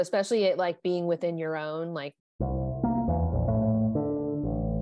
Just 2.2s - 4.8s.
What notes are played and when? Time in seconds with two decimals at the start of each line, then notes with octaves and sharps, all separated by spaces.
2.40 C2
2.83 A#3
3.08 E2
3.33 A#1
3.48 A2
3.95 D3
4.43 A1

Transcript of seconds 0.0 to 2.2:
especially it like being within your own like